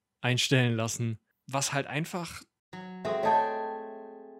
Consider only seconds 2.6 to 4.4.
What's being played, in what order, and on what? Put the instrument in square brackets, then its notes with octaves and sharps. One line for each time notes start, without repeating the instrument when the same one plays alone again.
[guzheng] F#3
[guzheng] G#3 C4 F#4 [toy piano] A4 E5
[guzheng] A3 G#4 G5 [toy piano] C#5 D#5 A5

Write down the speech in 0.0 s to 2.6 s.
einstellen lassen, was halt einfach